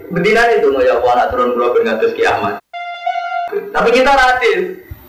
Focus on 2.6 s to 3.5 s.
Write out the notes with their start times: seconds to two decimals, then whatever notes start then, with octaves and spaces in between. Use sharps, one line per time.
2.73 F5
2.94 F5
3.06 F#5
3.14 F5